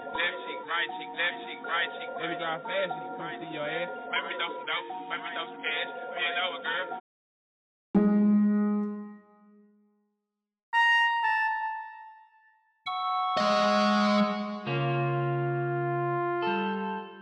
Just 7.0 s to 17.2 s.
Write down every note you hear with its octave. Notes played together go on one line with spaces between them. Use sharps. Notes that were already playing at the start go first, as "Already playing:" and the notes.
G#3
A#5
A5
F#5 C#6 E6
G#3 D#5
C#3 A#3 C#4 F4
G3 A4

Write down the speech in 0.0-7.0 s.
Left cheek, right cheek, left cheek, right cheek. Let me drive fast, just come see your ass. Maybe throw some dough, maybe throw some cash. Bend over, girl,